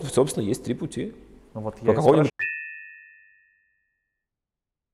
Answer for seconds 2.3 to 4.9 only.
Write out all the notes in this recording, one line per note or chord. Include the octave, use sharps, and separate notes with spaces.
A6 A#6 D#7 E7